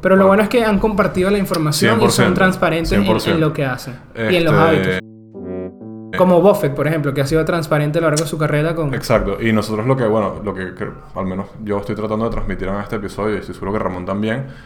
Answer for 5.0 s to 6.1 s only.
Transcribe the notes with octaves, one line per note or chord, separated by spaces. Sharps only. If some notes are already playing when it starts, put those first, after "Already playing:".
Already playing: A2
F#2 G3 B3
A2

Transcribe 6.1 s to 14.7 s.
Como Buffett, por ejemplo, que ha sido transparente a lo largo de su carrera con... Exacto, y nosotros lo que, bueno, lo que, que al menos yo estoy tratando de transmitir en este episodio, y estoy seguro que Ramón también,